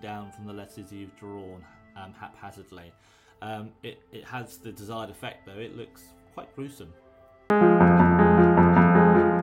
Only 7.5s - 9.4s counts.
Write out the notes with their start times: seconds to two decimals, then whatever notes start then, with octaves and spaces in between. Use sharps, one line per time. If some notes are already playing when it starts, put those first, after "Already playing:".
Already playing: G#3
7.61 F3
7.80 F2
8.00 F2
8.19 G#3
8.37 F3
8.57 F2
8.76 F2
8.95 G#3
9.15 F3